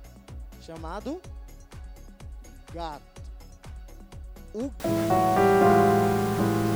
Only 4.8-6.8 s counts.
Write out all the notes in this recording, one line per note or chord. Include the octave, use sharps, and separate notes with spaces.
A2 E3 G#3 E4
F#3 F#4
G3 G4
A2 E3 G#3 F4
A2 E3 G#3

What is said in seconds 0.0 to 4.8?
chamado gato. O